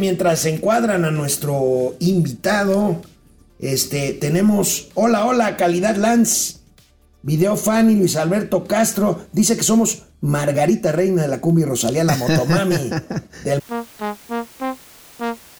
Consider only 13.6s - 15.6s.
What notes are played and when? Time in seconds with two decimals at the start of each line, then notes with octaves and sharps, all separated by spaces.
13.70 A#3
14.01 G#3
14.30 A#3
14.61 C4
15.21 A#3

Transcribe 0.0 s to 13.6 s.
mientras se encuadran a nuestro invitado. Este, tenemos, hola, hola, calidad Lance, video Fanny, Luis Alberto Castro, dice que somos Margarita Reina de la Cumbia y Rosalía la Motomami, del